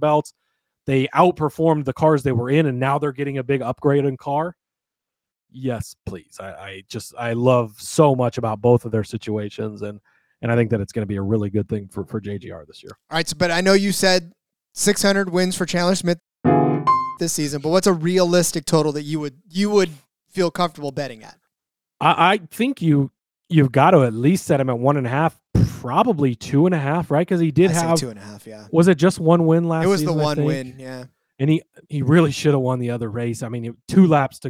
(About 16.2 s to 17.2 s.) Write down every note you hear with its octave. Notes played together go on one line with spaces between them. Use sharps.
B2 D3 E3 F4 G#4
C6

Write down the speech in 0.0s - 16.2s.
belts. They outperformed the cars they were in, and now they're getting a big upgrade in car. Yes, please. I, I just I love so much about both of their situations, and and I think that it's going to be a really good thing for for JGR this year. All right, so, but I know you said 600 wins for Chandler Smith